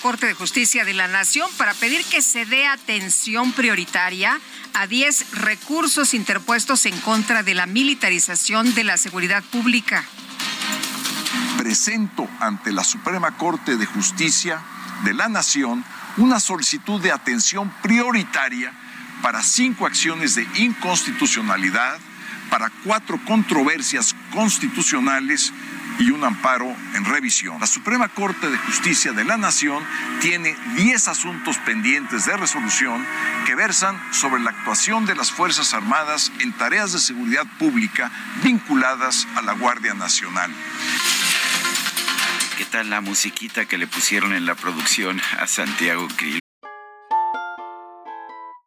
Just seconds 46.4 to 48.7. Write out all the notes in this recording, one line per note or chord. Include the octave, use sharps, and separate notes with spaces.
G#4 D5
F4 A4 D5 A5
F5
F4 A4 D5
E4 A4 C5 G#5
B5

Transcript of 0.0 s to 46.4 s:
Corte de Justicia de la Nación para pedir que se dé atención prioritaria a 10 recursos interpuestos en contra de la militarización de la seguridad pública presento ante la Suprema Corte de Justicia de la Nación una solicitud de atención prioritaria para cinco acciones de inconstitucionalidad, para cuatro controversias constitucionales y un amparo en revisión. La Suprema Corte de Justicia de la Nación tiene 10 asuntos pendientes de resolución que versan sobre la actuación de las Fuerzas Armadas en tareas de seguridad pública vinculadas a la Guardia Nacional. ¿Qué tal la musiquita que le pusieron en la producción a Santiago Krill?